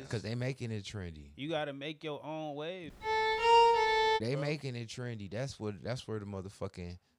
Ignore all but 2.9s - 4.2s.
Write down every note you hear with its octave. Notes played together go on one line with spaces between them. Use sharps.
A4
A#4
A4